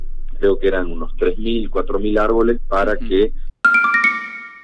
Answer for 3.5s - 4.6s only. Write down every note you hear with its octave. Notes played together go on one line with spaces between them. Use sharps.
F6
D7
D6
A#6
C#7